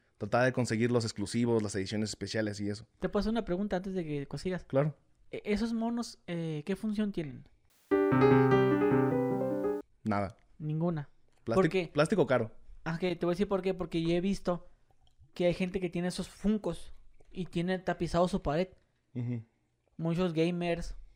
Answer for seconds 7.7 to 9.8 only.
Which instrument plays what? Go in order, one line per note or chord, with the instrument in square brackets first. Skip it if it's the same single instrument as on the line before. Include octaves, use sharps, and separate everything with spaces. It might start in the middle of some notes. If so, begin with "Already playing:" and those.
[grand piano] D4 G4
C3
G#4
C3
G3 G4
D4
G#4
C3
C3 B4
G3
C5
D4
G#4